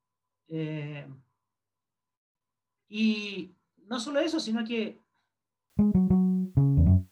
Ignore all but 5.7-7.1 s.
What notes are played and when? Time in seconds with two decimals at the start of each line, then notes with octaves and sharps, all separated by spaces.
5.79 G#3
5.95 F#3
6.10 F#3
6.57 C#3
6.77 E2
6.86 F#2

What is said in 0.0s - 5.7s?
Eh, y no solo eso, sino que